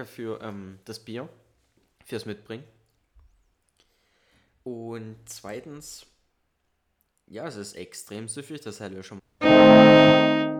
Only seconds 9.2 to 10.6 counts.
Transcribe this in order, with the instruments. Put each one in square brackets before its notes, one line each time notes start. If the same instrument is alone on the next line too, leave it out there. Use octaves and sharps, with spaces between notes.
[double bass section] D#3 A3 C4 [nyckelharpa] D#4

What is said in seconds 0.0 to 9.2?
für ähm, das Bier, fürs Mitbringen. Und zweitens, ja, es ist extrem süffig, das hätte ich schon